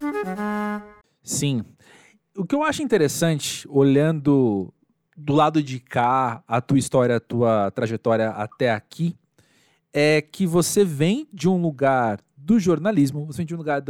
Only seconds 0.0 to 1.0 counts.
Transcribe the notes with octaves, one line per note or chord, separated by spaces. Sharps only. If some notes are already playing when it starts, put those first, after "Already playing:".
D4
G#4
F#3
G#3